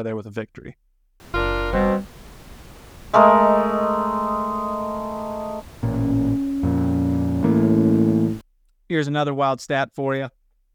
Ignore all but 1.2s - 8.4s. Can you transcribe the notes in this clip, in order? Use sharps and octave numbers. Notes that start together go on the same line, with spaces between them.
F#1 D4 F4 A#4
B2 G3 C4
G#3 A3 A#4 D#5
A1 A#2 C#4
F2 A#2
A2 E3 A#3